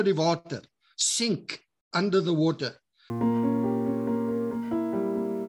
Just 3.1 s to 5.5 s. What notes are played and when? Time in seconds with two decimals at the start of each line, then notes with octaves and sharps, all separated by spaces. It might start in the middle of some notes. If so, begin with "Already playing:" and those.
Already playing: A#2
3.21 A#3
3.43 C#4
3.64 G4
3.86 C#4
4.07 A#3
4.28 A#4
4.51 A#3
4.71 E4
4.93 G3
5.15 A#3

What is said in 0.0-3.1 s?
die water, sink under the water